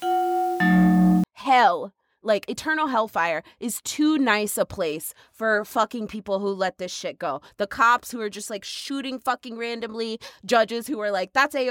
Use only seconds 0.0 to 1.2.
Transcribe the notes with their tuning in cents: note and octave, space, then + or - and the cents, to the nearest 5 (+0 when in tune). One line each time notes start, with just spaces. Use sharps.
F4 +0 F#5 +0
F#3 -30 A3 +0 D#4 +0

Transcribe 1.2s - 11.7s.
hell, like eternal hellfire is too nice a place for fucking people who let this shit go. The cops who are just like shooting fucking randomly, judges who are like, that's a